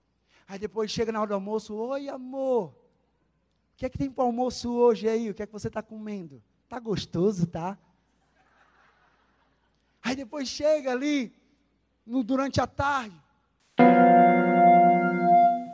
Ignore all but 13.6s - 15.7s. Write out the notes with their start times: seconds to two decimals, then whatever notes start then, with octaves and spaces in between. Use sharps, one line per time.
13.79 F3 F#3 B3 F5